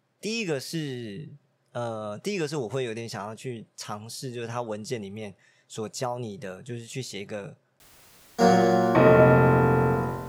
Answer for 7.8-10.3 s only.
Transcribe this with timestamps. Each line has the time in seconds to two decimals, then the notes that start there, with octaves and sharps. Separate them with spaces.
8.39 A#2 F#3 A#3
8.95 F1 D#5